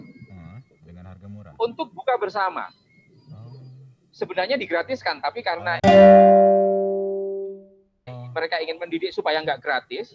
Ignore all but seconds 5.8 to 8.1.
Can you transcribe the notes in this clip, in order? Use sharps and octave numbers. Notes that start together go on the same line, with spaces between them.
G3 F4